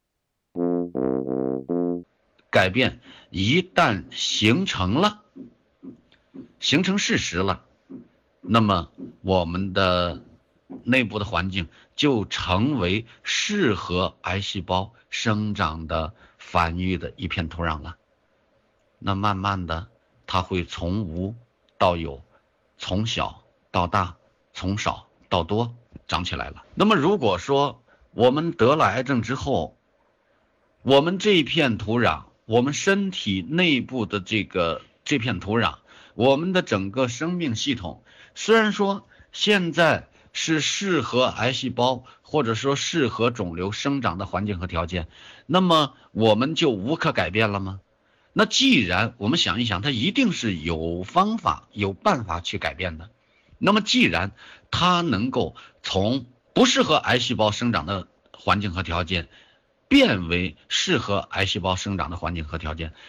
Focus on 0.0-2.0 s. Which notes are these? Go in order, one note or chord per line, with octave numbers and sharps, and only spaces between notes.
F2
C2
C2
F2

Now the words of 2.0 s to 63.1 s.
改变一旦形成了，形成事实了，那么我们的内部的环境就成为适合癌细胞生长的繁育的一片土壤了。那慢慢的，它会从无到有，从小到大，从少到多长起来了。那么如果说我们得了癌症之后，我们这一片土壤，我们身体内部的这个这片土壤，我们的整个生命系统，虽然说现在是适合癌细胞或者说适合肿瘤生长的环境和条件，那么我们就无可改变了吗？那既然我们想一想，它一定是有方法、有办法去改变的。那么既然它能够从不适合癌细胞生长的环境和条件，变为适合癌细胞生长的环境和条件，